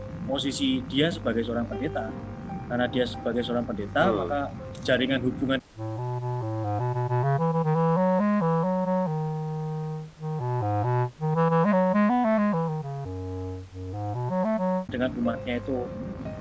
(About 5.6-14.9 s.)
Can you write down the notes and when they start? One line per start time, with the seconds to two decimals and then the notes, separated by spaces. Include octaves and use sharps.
5.76 A2
5.98 B2
6.20 B2
6.42 A2
6.64 G#2
6.80 B2
6.95 B2
7.09 B2
7.24 C#3
7.39 E3
7.53 E3
7.65 D#3
7.75 E3
7.97 F#3
8.20 G#3
8.41 E3
8.64 F#3
8.86 F#3
9.08 D#3
10.18 D#3
10.40 B2
10.62 G#2
10.84 B2
11.21 D#3
11.35 E3
11.50 E3
11.65 G#3
11.73 F#3
11.94 G#3
12.10 B3
12.25 A3
12.38 G#3
12.53 E3
12.69 D#3
12.83 C#3
13.05 F#2
13.71 F#2
13.94 G#2
14.15 B2
14.30 F#3
14.44 A3
14.59 F#3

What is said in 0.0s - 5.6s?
posisi dia sebagai seorang pendeta. Karena dia sebagai seorang pendeta, Hmm. maka jaringan hubungan